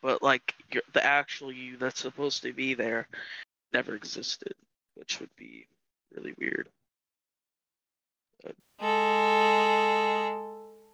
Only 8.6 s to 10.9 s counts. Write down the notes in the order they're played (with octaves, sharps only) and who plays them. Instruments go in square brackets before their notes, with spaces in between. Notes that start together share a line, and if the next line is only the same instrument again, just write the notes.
[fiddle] G#3 A4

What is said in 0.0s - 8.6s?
but like your, the actual you that's supposed to be there never existed which would be really weird. That'd